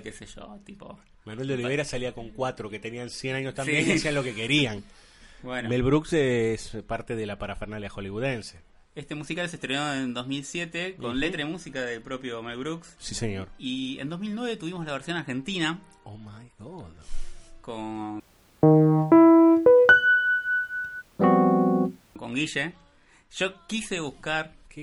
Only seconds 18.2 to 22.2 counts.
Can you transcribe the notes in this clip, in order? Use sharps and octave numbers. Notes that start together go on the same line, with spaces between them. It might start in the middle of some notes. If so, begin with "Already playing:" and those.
D#3
E4
B4
F#6
F3 G3 B3 C4 F#4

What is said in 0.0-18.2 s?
qué sé yo, tipo... Manuel de Oliveira salía con cuatro que tenían 100 años también Sí. y hacían lo que querían Bueno, Mel Brooks es parte de la parafernalia hollywoodense este musical se estrenó en 2007 con letra y música del propio Mel Brooks. sí señor Y en 2009 tuvimos la versión argentina oh my god con,